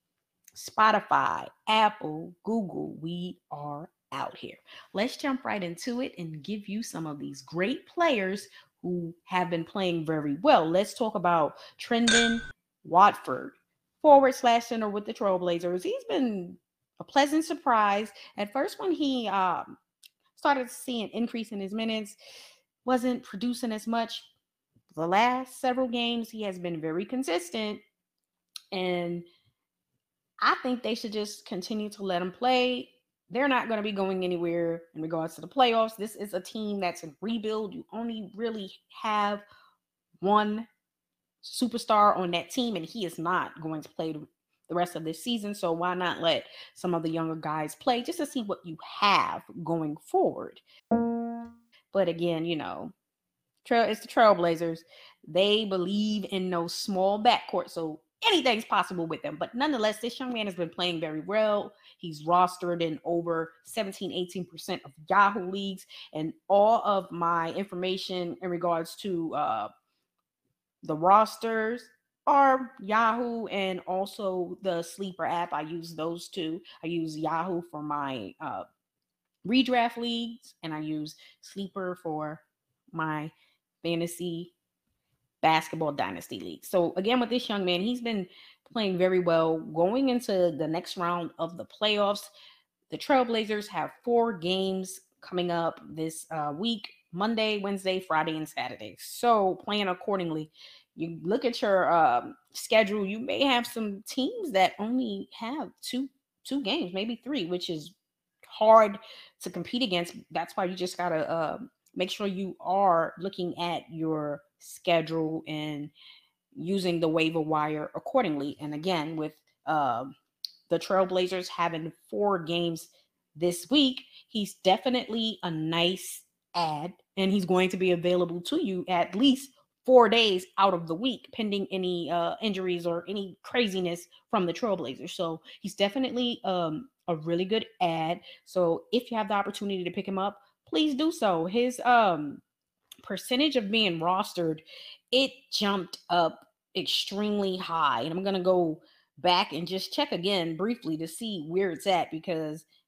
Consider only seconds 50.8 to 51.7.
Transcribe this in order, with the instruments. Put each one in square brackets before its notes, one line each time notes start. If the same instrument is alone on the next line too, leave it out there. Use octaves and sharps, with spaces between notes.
[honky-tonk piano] A#3